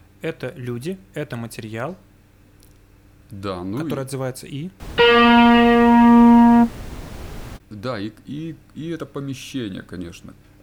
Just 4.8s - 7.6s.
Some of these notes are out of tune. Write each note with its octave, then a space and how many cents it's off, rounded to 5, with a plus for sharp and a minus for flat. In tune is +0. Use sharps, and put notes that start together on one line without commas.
A#3 +20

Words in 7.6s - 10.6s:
Да, и, и, и это помещение, конечно.